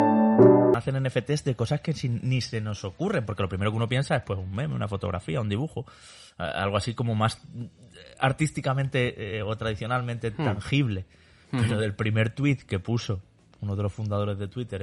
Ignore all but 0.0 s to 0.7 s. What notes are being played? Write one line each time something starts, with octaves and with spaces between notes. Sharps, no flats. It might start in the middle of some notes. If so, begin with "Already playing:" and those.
Already playing: A2 D4 A5
B2 G3 D4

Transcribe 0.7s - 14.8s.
a hacer NFTs de cosas que sin- ni se nos ocurren, porque lo primero que uno piensa es pues un meme, una fotografía, un dibujo, algo así como más eh, artísticamente eh, o tradicionalmente tangible. Pero del primer tweet que puso uno de los fundadores de Twitter